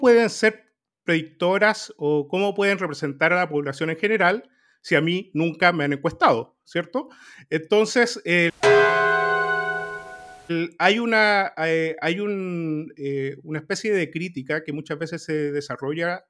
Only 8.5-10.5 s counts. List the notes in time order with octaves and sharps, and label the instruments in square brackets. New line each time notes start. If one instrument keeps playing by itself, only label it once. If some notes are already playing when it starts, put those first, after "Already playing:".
[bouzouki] E3 G4 [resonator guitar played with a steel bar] G#4 [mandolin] B4 C5 [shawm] F#5